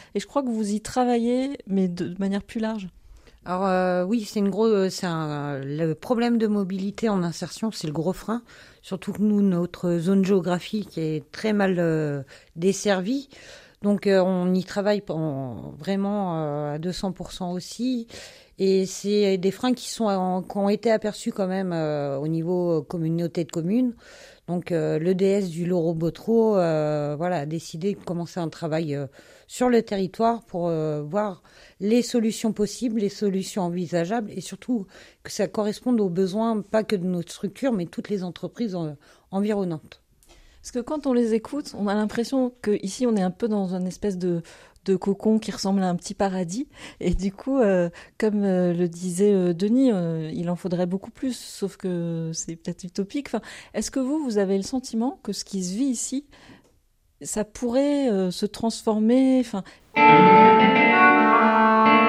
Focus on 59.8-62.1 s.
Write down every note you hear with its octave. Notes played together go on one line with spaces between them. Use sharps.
A#3 D4 A4
D#3
F#3
G3
A3
G3 A#3
A3 C4
A#3 D4
F#4
A3
A#3
A3
A#3 D4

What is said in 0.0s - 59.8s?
Et je crois que vous y travaillez, mais de manière plus large. Alors euh, oui, c'est une grosse, c'est un, le problème de mobilité en insertion, c'est le gros frein. Surtout que nous, notre zone géographique est très mal euh, desservie. Donc on y travaille vraiment à 200% aussi. Et c'est des freins qui sont qui ont été aperçus quand même au niveau communauté de communes. Donc euh, l'EDS du Loro Botro euh, voilà, a décidé de commencer un travail euh, sur le territoire pour voir les solutions possibles, les solutions envisageables et surtout que ça corresponde aux besoins pas que de notre structure mais toutes les entreprises environnantes. Parce que quand on les écoute, on a l'impression qu'ici on est un peu dans une espèce de, de cocon qui ressemble à un petit paradis. Et du coup, euh, comme euh, le disait euh, Denis, il en faudrait beaucoup plus, sauf que c'est peut-être utopique. Enfin, Est-ce que vous, vous avez le sentiment que ce qui se vit ici, ça pourrait se transformer, enfin,